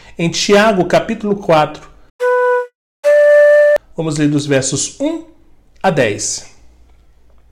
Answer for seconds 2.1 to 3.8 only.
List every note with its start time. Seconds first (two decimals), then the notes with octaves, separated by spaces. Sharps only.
2.20 B4
3.04 D5